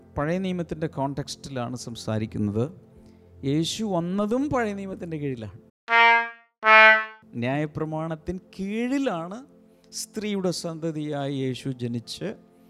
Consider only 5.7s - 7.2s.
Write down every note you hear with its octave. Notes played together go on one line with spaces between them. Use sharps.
A#3
A3